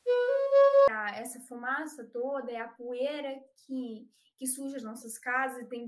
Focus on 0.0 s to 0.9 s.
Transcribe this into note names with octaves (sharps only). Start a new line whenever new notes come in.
B4
C#5
C#5
C#5